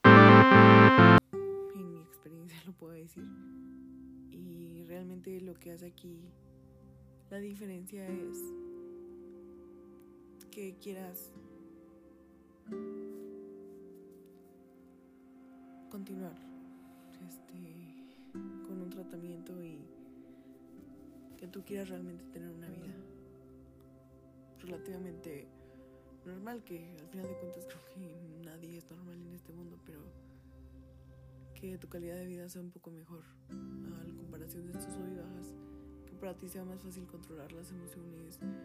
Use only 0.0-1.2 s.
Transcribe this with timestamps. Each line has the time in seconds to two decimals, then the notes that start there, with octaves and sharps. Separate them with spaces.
0.05 A2 G3 C4
0.17 D4
0.28 C4
0.51 A2 G3
0.98 A2 F3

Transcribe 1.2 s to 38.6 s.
en mi experiencia lo puedo decir. Y realmente lo que hace aquí la diferencia es que quieras continuar este, con un tratamiento y que tú quieras realmente tener una vida relativamente normal, que al final de cuentas creo que nadie es normal en este mundo, pero que tu calidad de vida sea un poco mejor a la comparación de estos sub bajas, que para ti sea más fácil controlar las emociones,